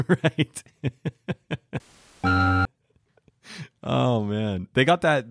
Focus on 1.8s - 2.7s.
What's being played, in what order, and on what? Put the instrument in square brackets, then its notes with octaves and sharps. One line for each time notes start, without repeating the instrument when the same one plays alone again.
[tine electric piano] F#2 [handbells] G5 E6 F6